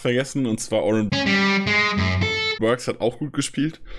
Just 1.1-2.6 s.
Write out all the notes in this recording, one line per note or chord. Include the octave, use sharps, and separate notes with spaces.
C#4
G3
G#3
F#2
A4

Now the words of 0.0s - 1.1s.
vergessen, und zwar Oren